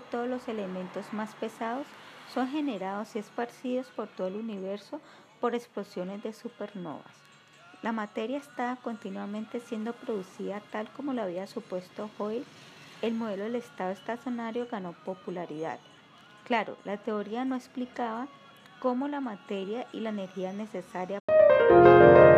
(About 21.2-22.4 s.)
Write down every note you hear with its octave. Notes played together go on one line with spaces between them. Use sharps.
D#5
D5
C5
A#4
F1 F4 G#4
G#4 C5
F2 D3 A#4 D5
C5 D#5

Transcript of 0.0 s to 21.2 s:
todos los elementos más pesados son generados y esparcidos por todo el universo por explosiones de supernovas. La materia está continuamente siendo producida tal como lo había supuesto Hoyle. El modelo del estado estacionario ganó popularidad. Claro, la teoría no explicaba cómo la materia y la energía necesaria